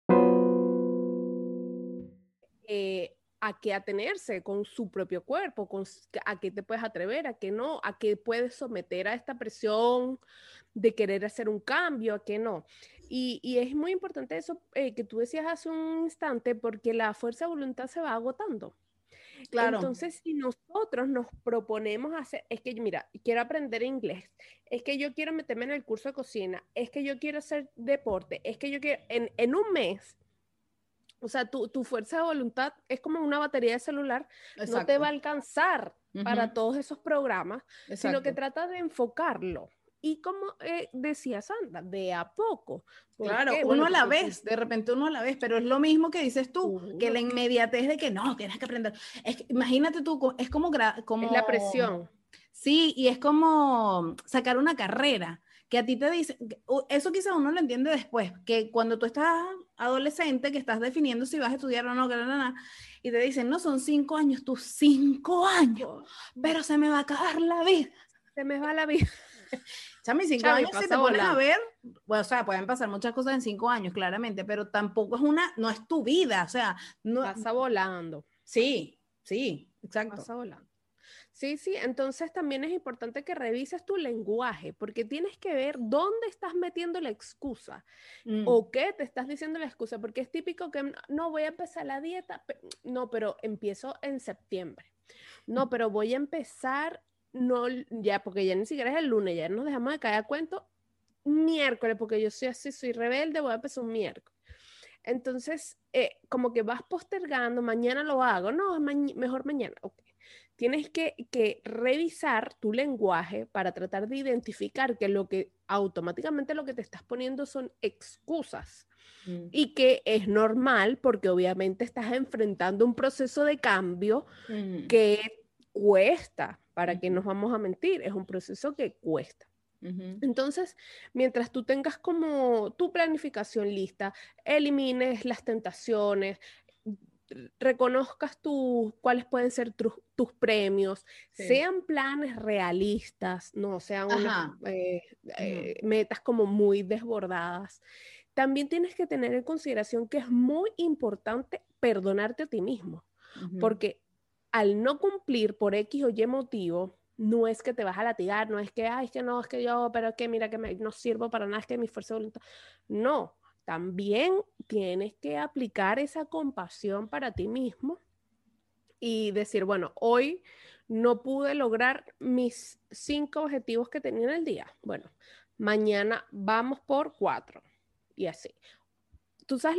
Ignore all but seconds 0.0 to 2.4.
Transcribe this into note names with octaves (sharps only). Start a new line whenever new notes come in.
F#3 B3 F4 B4 C5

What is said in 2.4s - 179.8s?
eh, a qué atenerse con su propio cuerpo, con, a qué te puedes atrever, a qué no, a qué puedes someter a esta presión de querer hacer un cambio, a qué no. Y, y es muy importante eso eh, que tú decías hace un instante, porque la fuerza de voluntad se va agotando. Claro. Entonces, si nosotros nos proponemos hacer, es que, mira, quiero aprender inglés, es que yo quiero meterme en el curso de cocina, es que yo quiero hacer deporte, es que yo quiero, en, en un mes, o sea, tu, tu, fuerza de voluntad es como una batería de celular, no te va a alcanzar para todos esos programas, sino que trata de enfocarlo. Y como eh, decía Sandra, de a poco. Claro, uno a la vez, de repente uno a la vez, pero es lo mismo que dices tú, que la inmediatez de que no, tienes que aprender. Es imagínate tú, es como, como... Es la presión. Sí, y es como sacar una carrera, que a ti te dicen, eso quizás uno lo entiende después, que cuando tú estás adolescente, que estás definiendo si vas a estudiar o no, que nada, y te dicen, no, son cinco años, tú cinco años, pero se me va a acabar la vida. Se me va la vida. Chami, cinco años si te pones a ver, bueno, o sea, pueden pasar muchas cosas en cinco años, claramente, pero tampoco es una, no es tu vida, o sea, no. Pasa volando. Sí, sí, exacto. Pasa volando. Sí, sí, entonces también es importante que revises tu lenguaje, porque tienes que ver dónde estás metiendo la excusa mm. o qué te estás diciendo la excusa, porque es típico que no voy a empezar la dieta, no, pero empiezo en septiembre. No, pero voy a empezar no, ya, porque ya ni siquiera es el lunes, ya nos dejamos de caer a cuento miércoles, porque yo soy así, soy rebelde, voy a empezar un miércoles. Entonces, eh, como que vas postergando, mañana lo hago, no, mejor mañana, ok. Tienes que, que, revisar tu lenguaje para tratar de identificar que lo que automáticamente lo que te estás poniendo son excusas mm. y que es normal porque obviamente estás enfrentando un proceso de cambio mm. que cuesta, para que nos vamos a mentir, es un proceso que cuesta. Entonces, mientras tú tengas como tu planificación lista, elimines las tentaciones, reconozcas tú cuáles pueden ser tus premios, sean planes realistas, no sean eh, eh, metas como muy desbordadas. También tienes que tener en consideración que es muy importante perdonarte a ti mismo, porque al no cumplir por X o Y motivo, no es que te vas a latigar, no es que, ay, es que no, es que yo, pero que mira que no sirvo para nada, es que mi fuerza de voluntad. No, también tienes que aplicar esa compasión para ti mismo y decir, bueno, hoy no pude lograr mis cinco objetivos que tenía en el día. Bueno, mañana vamos por cuatro y así tú sabes